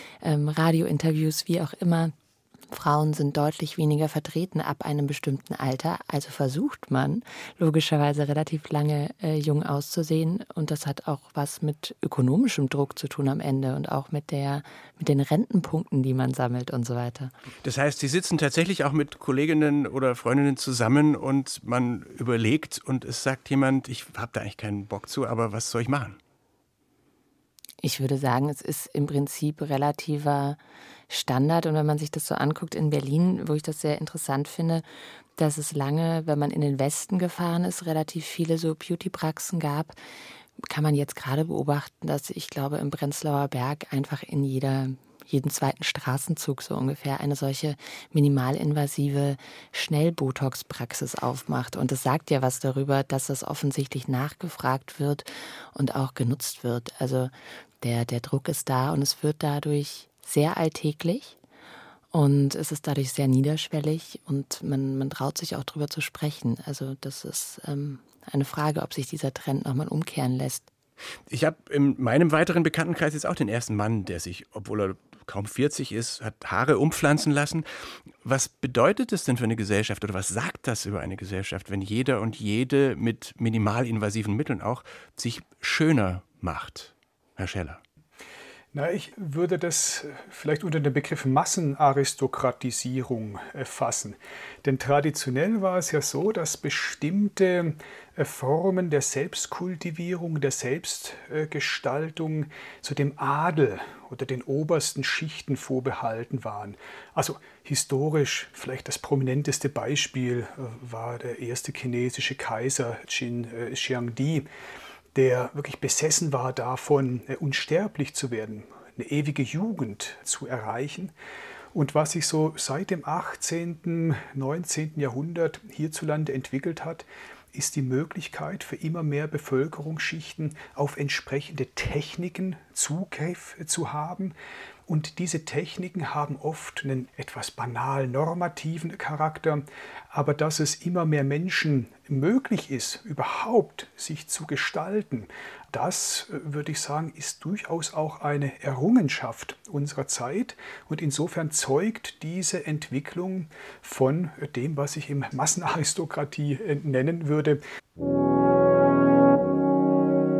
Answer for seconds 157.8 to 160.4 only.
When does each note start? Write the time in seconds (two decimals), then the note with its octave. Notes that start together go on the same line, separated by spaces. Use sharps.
157.97 E2 B2 F#3 C#4
159.37 D#3 F#3 C#4